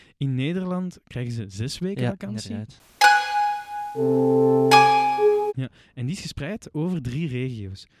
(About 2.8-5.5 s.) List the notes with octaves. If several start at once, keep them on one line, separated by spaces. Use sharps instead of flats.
G#5 F#6
C3 C4 A4
G#5 D6
G#4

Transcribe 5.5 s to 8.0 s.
Ja, en die is gespreid over drie regio's.